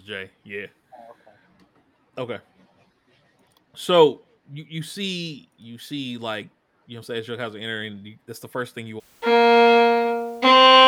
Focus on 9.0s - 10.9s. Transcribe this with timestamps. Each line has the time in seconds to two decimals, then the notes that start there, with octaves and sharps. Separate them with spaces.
9.23 A#3
10.43 C4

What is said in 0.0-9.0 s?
Jay. Yeah. Okay. So you, you see you see like you know what I'm saying as your are entering that's the first thing you